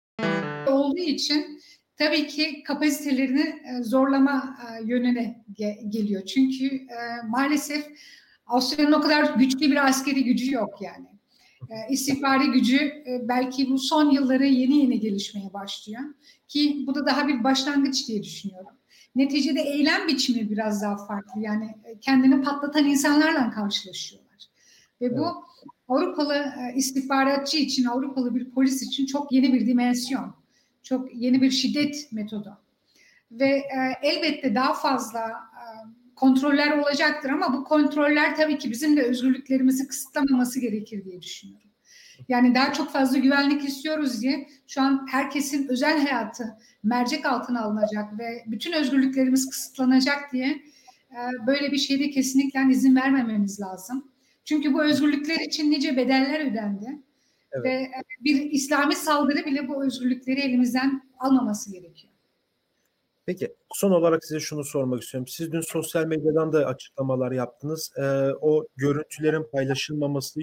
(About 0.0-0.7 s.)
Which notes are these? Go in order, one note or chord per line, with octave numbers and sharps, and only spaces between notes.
A3
E3 G3
D3